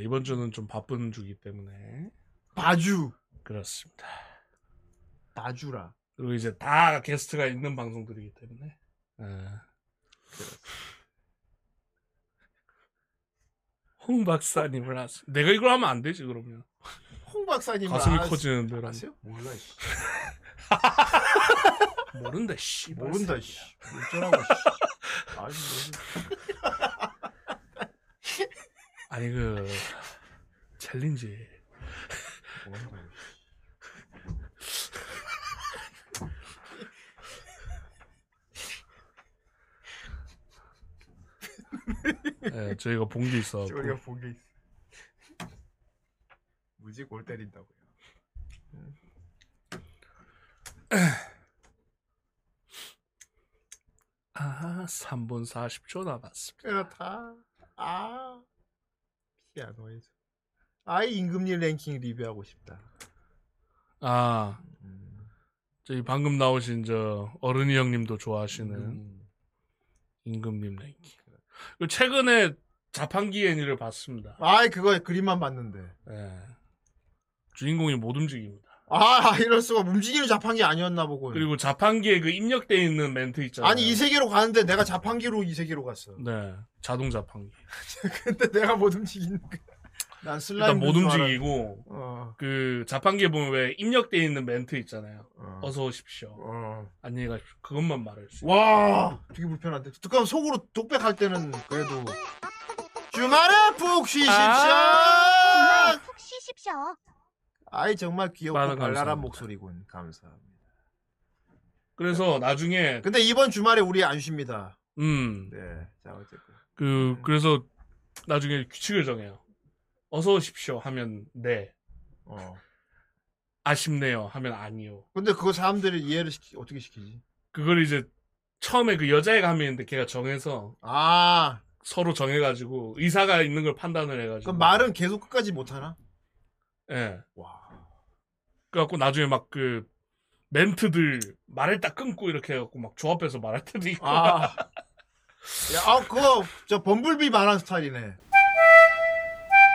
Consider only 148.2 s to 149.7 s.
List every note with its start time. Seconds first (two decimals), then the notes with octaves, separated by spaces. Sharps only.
148.33 G5
148.56 E5
149.51 G5